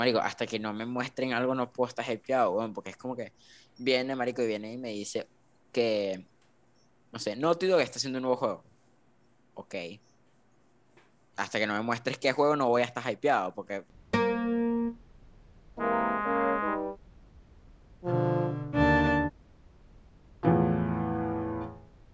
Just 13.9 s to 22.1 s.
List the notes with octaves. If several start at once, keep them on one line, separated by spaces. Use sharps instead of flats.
A#3 A#4
C3 E3 G#3 A#3
C#3 A#3 C#4
G3 D#4 B4
B2 D3 F3
D#2 D3 A#3 D4 A5
E2 A2 E3 F3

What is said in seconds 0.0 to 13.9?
marico, hasta que no me muestren algo no puedo estar hypeado, weón, porque es como que viene, marico, y viene y me dice que, no sé, Naughty Dog está haciendo un nuevo juego. Ok. Hasta que no me muestres qué juego no voy a estar hypeado, porque...